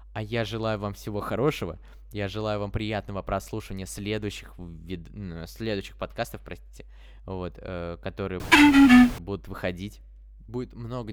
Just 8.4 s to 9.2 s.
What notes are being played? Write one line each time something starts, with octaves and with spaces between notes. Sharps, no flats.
E4
D4
C#4
B3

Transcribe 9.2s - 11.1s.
будут выходить. Будет много